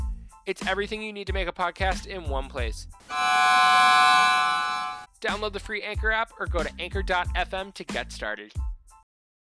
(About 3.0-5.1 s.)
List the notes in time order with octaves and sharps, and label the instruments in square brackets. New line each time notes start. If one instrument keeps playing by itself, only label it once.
[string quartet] F#5 G#5 C6 D6 E6 F#6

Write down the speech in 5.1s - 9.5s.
Download the free Anchor app or go to anchor.fm to get started.